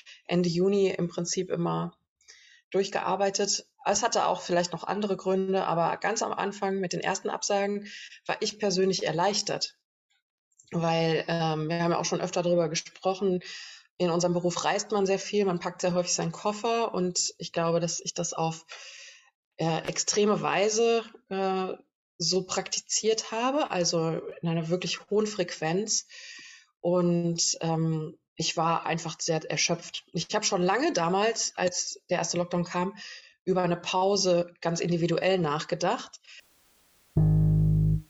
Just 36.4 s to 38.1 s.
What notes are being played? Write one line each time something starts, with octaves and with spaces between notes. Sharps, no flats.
G#1 D#3